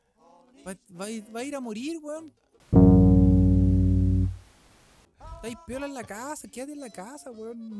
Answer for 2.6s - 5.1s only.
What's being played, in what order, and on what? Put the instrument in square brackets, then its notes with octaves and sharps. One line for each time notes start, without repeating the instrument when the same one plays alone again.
[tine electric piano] A1 F#2